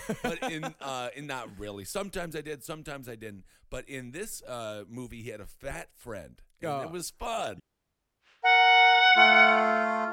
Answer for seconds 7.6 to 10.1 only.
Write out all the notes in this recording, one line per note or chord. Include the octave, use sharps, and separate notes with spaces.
A#4 F#5
A3 F4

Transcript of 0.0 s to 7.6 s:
but in uh in not really. Sometimes I did, sometimes I didn't. But in this uh movie he had a fat friend. And Oh. it was fun.